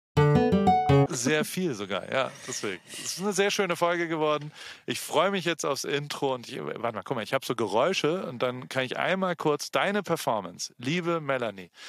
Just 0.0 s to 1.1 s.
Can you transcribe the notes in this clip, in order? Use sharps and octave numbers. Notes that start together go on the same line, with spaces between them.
D3
B3
G3
F#5
C#3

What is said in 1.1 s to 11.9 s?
Sehr viel sogar, ja. Deswegen. Es ist eine sehr schöne Folge geworden. Ich freue mich jetzt aufs Intro und ich, warte mal, guck mal, ich habe so Geräusche und dann kann ich einmal kurz deine Performance, liebe Melanie,